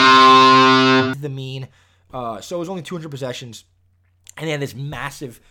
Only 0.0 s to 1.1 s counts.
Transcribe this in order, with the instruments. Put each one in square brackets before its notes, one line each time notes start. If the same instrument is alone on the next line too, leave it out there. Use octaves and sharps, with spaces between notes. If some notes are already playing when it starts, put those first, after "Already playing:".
Already playing: [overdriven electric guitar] C3